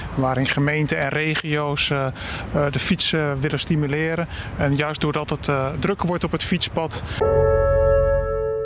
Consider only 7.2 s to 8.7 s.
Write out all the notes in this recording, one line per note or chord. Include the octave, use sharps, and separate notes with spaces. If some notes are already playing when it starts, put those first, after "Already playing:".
F1 C#2 A4 C#5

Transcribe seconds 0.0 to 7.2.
Waarin gemeenten en regio's de fietsen willen stimuleren. En juist doordat het drukker wordt op het fietspad.